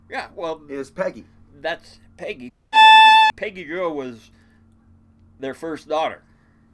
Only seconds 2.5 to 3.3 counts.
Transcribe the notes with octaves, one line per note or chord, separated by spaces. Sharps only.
A5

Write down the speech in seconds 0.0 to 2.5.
Yeah, well, is Peggy. That's Peggy.